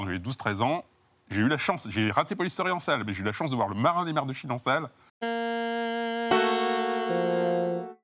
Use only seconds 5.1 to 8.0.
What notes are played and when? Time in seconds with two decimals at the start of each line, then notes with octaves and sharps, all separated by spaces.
5.22 A#3
6.31 A3 F#4
7.10 F3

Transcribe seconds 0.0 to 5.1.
Donc, j'avais 12-13 ans. J'ai eu la chance, j'ai raté Polystory en salle, mais j'ai eu la chance de voir le Marin des mers de Chine en salle.